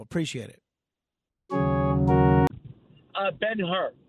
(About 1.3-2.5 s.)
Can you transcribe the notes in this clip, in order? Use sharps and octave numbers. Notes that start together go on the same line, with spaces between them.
D#2 C#3 F#3 G#4 C#5
F#4 A#4